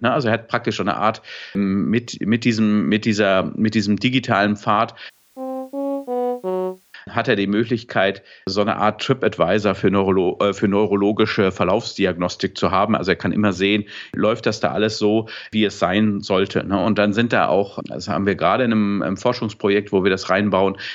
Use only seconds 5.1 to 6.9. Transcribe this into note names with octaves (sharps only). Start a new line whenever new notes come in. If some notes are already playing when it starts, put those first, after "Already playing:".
C4
C#4
B3
F#3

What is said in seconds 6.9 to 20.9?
hat er die Möglichkeit, so eine Art TripAdvisor für, Neurolo äh, für neurologische Verlaufsdiagnostik zu haben. Also er kann immer sehen, läuft das da alles so, wie es sein sollte. Ne? Und dann sind da auch, das haben wir gerade in einem, einem Forschungsprojekt, wo wir das reinbauen,